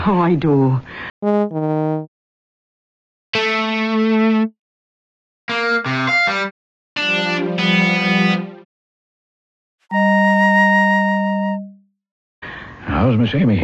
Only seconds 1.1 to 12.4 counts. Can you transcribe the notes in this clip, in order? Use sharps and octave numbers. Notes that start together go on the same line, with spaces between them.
G#3
D#3
A3
A#3
C3
F5
G3
F3 G3 D4
B3
G3 D#5 A#5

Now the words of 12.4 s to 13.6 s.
How's Miss Amy?